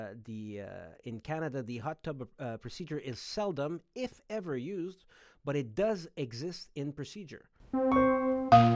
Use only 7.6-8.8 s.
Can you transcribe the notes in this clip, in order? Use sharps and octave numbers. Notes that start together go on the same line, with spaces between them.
C4
C5 C#6
A#2 F5 D#6